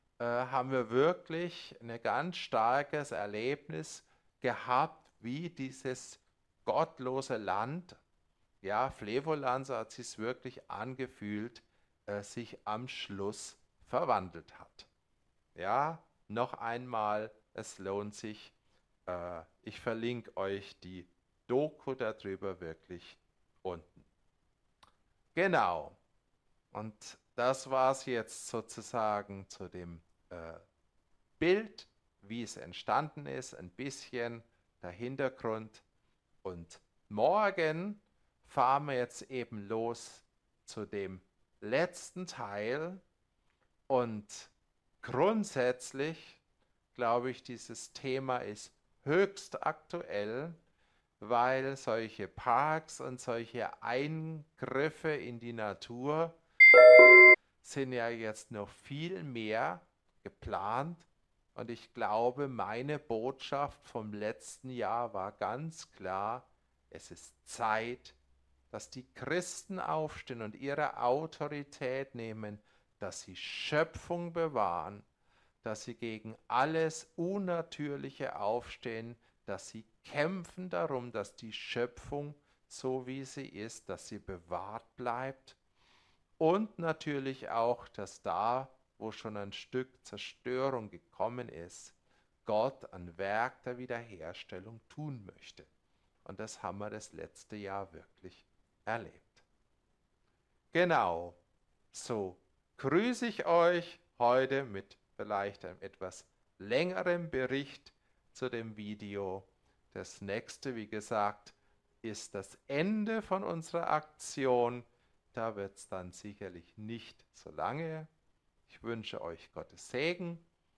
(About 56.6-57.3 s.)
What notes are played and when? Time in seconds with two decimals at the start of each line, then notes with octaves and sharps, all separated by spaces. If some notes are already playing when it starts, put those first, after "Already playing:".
Already playing: C7
56.74 B4 D#5
56.99 F#4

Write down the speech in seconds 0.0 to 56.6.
äh, haben wir wirklich ein ganz starkes Erlebnis gehabt, wie dieses gottlose Land, ja, Flevoland, so hat sich wirklich angefühlt, äh, sich am Schluss verwandelt hat. Ja, noch einmal, es lohnt sich. Äh, ich verlinke euch die Doku darüber wirklich unten. Genau. Und das war es jetzt sozusagen zu dem äh, Bild, wie es entstanden ist, ein bisschen der Hintergrund. Und morgen fahren wir jetzt eben los zu dem letzten Teil. Und grundsätzlich glaube ich, dieses Thema ist höchst aktuell, weil solche Parks und solche Eingriffe in die Natur